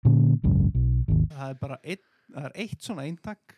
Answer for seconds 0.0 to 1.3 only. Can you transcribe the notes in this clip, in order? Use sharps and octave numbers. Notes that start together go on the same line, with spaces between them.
A#2 D3 A#3 C#4
G#1 C#2 F#2
B1
G#1 D#2